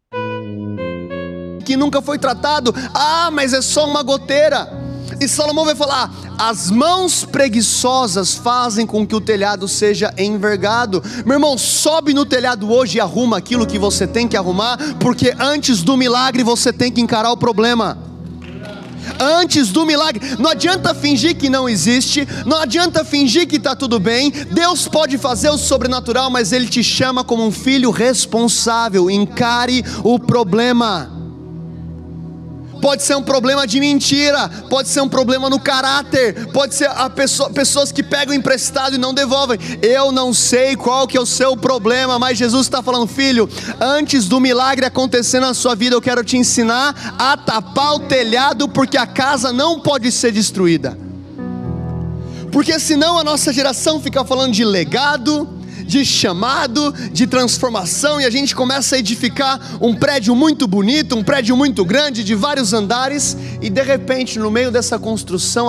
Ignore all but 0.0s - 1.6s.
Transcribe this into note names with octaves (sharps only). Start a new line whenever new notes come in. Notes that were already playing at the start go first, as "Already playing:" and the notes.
A2 B4
G#2
F2 C5
F2 C#5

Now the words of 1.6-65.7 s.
que nunca foi tratado. Ah, mas é só uma goteira. E Salomão vai falar: as mãos preguiçosas fazem com que o telhado seja envergado. Meu irmão, sobe no telhado hoje e arruma aquilo que você tem que arrumar, porque antes do milagre você tem que encarar o problema antes do milagre. Não adianta fingir que não existe, não adianta fingir que está tudo bem. Deus pode fazer o sobrenatural, mas Ele te chama como um filho responsável. Encare o problema pode ser um problema de mentira, pode ser um problema no caráter, pode ser a pessoa, pessoas que pegam emprestado e não devolvem. Eu não sei qual que é o seu problema, mas Jesus está falando, filho, antes do milagre acontecer na sua vida, eu quero te ensinar a tapar o telhado, porque a casa não pode ser destruída. Porque senão a nossa geração fica falando de legado, de chamado, de transformação, e a gente começa a edificar um prédio muito bonito, um prédio muito grande, de vários andares, e de repente, no meio dessa construção,